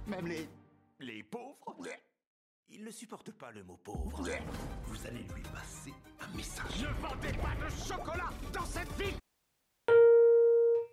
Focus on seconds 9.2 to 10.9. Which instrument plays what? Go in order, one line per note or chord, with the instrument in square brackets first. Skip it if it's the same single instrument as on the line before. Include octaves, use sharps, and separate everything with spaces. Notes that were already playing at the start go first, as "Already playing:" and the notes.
[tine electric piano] A#4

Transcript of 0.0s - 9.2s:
même les... Les pauvres Il ne supporte pas le mot pauvre. Vous allez lui passer un message. Ne vendez pas de chocolat dans cette ville